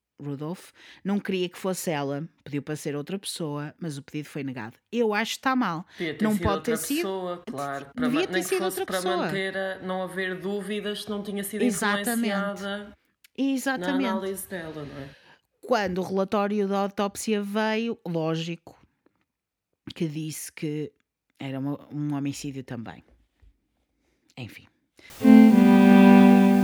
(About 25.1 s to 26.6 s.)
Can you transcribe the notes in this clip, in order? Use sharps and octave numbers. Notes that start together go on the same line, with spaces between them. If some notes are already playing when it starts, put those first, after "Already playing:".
A3 C4
G3 B3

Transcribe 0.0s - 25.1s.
Rudolph, não queria que fosse ela, pediu para ser outra pessoa, mas o pedido foi negado. Eu acho que está mal. Devia ter não sido pode outra ter sido. pessoa, claro. Para Devia ter sido outra para pessoa. manter a, não haver dúvidas se não tinha sido Exatamente. influenciada na Exatamente. análise dela, não é? Quando o relatório da autópsia veio, lógico que disse que era uma- um homicídio também. Enfim.